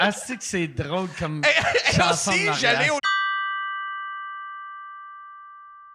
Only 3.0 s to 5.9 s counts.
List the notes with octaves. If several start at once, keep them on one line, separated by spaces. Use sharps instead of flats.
D6 D#6 G6 B6 F#7